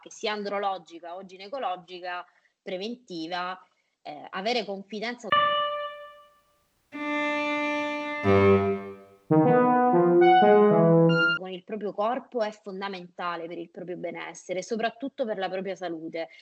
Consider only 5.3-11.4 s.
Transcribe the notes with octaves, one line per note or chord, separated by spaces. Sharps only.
D5
D4
G2
D#3
B3
F3
F#5
G#3
E3
F6